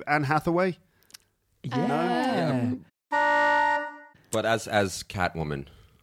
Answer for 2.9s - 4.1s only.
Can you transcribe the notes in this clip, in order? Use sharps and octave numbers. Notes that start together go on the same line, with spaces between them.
D4 A#5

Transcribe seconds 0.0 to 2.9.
Anne Hathaway. Yeah.